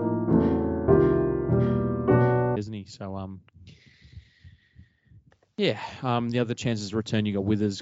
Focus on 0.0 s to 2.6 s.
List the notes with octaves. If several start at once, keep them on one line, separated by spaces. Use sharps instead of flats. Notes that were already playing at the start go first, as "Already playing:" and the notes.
Already playing: A2 F3 A#3 D#4
E2 C#3 F#3 A3 C4
C2 C3 D#3 F4 G4
E2 B2 G3 A#3
B2 F#3 B3 D4 F#4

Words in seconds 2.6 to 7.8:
isn't he? So um, yeah. Um, the other chances return, you got Withers